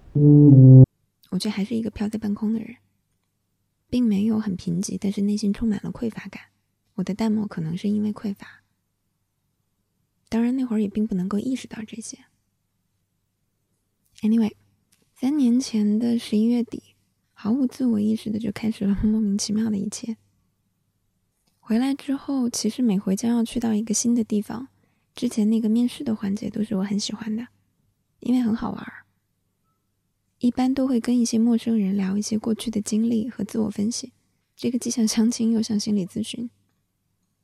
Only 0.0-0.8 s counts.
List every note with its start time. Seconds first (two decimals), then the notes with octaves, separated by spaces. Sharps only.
0.15 D3
0.49 C3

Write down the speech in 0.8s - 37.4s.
我却还是一个飘在半空的人，并没有很贫瘠，但是内心充满了匮乏感。我的淡漠可能是因为匮乏，当然那会儿也并不能够意识到这些。Anyway，三年前的十一月底，毫无自我意识的就开始了 莫名其妙的一切。回来之后，其实每回将要去到一个新的地方，之前那个面试的环节都是我很喜欢的，因为很好玩儿。一般都会跟一些陌生人聊一些过去的经历和自我分析，这个既像相亲又像心理咨询。